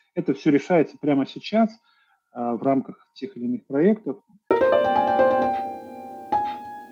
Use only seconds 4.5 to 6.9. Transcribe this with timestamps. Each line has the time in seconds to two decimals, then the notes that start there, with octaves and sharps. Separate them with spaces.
4.51 A#4
4.61 C5
4.72 D5
4.84 G5
4.96 G#5
5.07 G5
5.19 C5
5.31 G5
5.42 G5
6.32 G#5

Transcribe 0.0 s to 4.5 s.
Это все решается прямо сейчас а, в рамках тех или иных проектов.